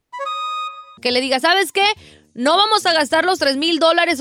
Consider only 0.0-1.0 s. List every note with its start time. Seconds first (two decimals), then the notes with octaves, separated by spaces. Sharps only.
0.13 B5
0.19 C#5
0.26 D#6